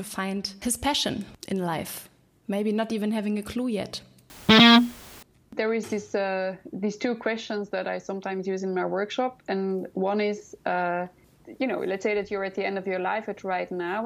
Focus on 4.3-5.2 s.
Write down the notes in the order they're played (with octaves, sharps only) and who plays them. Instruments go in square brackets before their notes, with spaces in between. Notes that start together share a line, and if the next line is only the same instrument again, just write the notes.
[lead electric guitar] A3
A#3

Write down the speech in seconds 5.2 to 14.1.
There is this uh, these two questions that I sometimes use in my workshop, and one is, uh, you know, let's say that you're at the end of your life at right now,